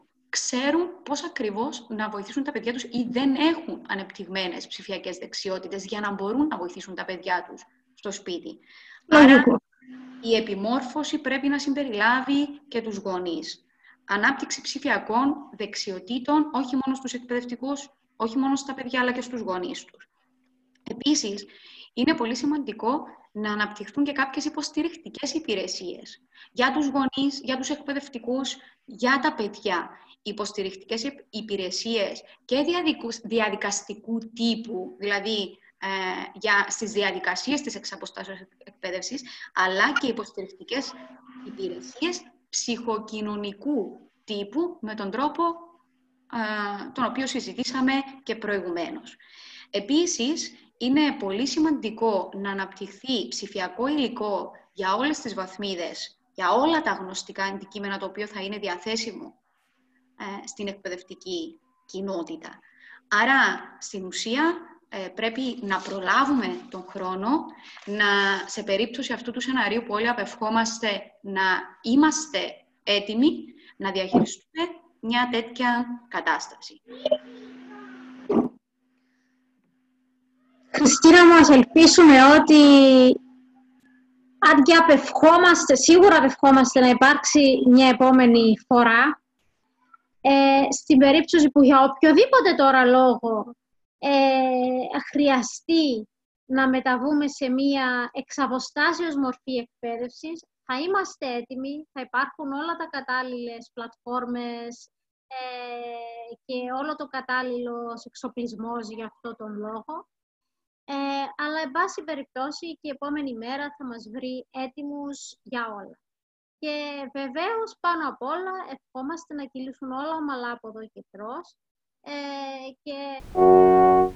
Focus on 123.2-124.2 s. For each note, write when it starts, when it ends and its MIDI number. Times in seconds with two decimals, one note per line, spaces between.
123.37 124.02 42
123.37 124.02 66